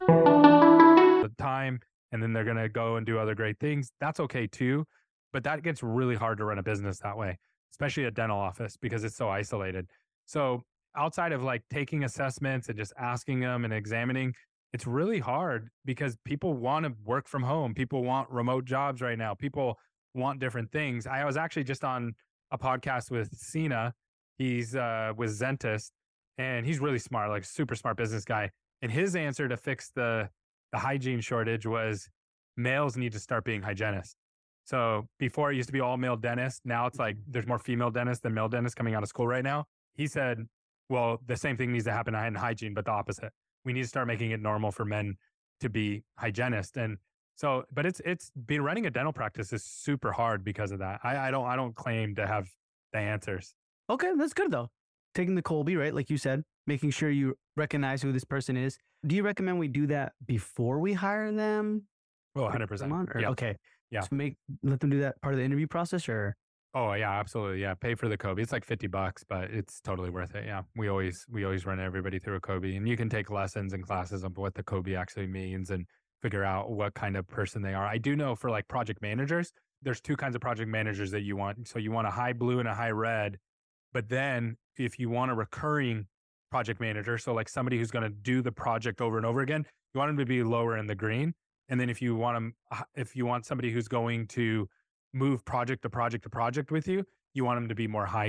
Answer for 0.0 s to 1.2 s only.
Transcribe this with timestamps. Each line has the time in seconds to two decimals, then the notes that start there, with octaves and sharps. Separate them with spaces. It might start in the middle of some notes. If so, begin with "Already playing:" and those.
Already playing: F#4
0.08 E3
0.26 D4
0.44 D4
0.62 E4
0.80 E4
0.97 F#4